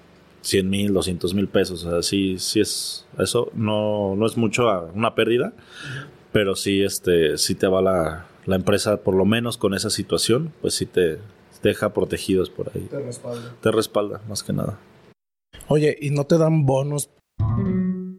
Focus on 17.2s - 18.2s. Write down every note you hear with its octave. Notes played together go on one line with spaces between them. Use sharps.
A2
A#2
G3
F#3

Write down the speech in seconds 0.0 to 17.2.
100 mil 200 mil pesos o sea sí sí es eso no no es mucho una pérdida pero sí este sí te va la, la empresa por lo menos con esa situación pues sí te deja protegidos por ahí. Te respalda. Te respalda, más que nada. Oye, ¿y no te dan bonos?